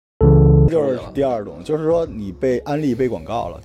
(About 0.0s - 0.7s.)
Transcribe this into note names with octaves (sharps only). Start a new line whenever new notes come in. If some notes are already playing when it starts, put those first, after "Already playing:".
C#2 C#3 E3 A4